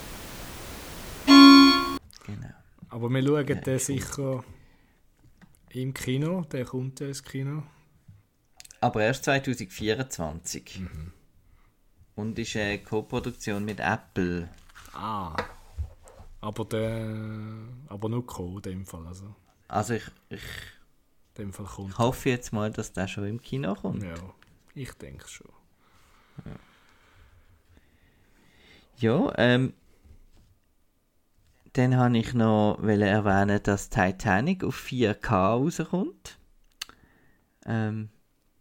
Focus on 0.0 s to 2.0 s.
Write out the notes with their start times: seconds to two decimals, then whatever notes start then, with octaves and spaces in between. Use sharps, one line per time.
1.28 C#4 F4 C#6